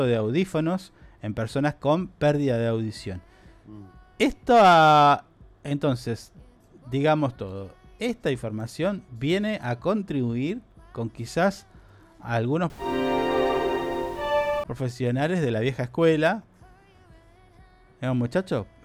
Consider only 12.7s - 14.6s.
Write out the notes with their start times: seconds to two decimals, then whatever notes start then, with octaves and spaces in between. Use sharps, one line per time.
12.80 D3 C4 F4 G4 A#5
14.17 D5 A5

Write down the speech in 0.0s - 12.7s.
de audífonos en personas con pérdida de audición. Esto, ah, entonces, digamos todo, esta información viene a contribuir con quizás a algunos